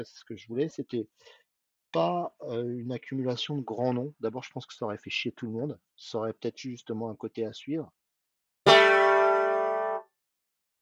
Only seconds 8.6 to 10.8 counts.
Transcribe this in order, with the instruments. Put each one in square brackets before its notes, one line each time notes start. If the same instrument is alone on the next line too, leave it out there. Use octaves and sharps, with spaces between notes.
[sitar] G3 A3